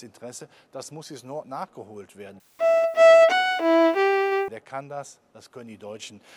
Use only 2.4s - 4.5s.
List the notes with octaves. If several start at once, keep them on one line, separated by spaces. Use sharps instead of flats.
E5
E5
F#5
E4
G4